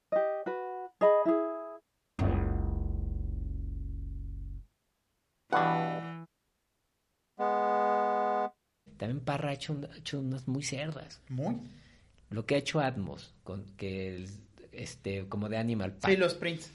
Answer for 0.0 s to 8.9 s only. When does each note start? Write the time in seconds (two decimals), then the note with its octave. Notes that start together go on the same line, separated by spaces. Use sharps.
0.12 G4 D#5
0.46 F#4 B4
1.01 G#4 D#5 B5
1.25 E4 G#4
2.19 F#1 C#2
5.53 G2 B2 E3 D5 F#5
7.39 G#3 B3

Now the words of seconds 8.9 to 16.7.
También Parra ha hecho, ha hecho unas muy cerdas. Muy. Lo que ha hecho Atmos, con que es, este, como de Animal Pack. Sí, los prints.